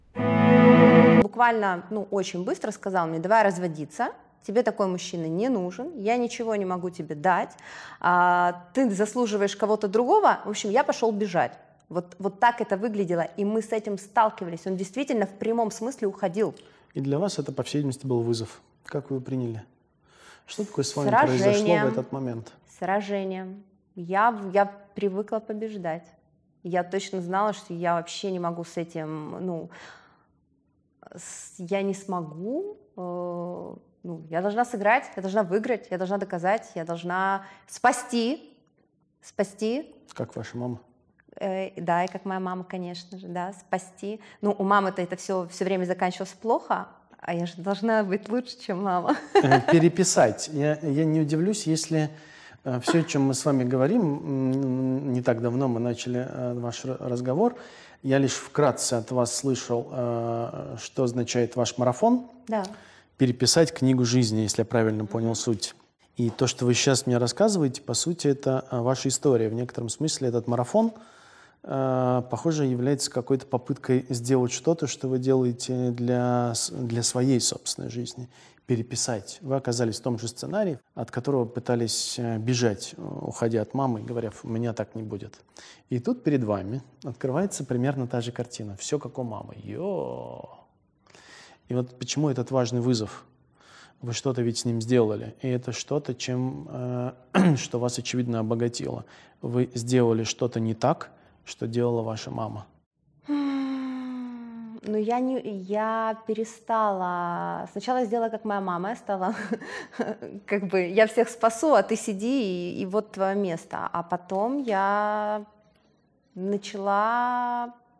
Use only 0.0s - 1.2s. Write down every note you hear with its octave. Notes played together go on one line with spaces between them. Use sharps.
A2 E3 B3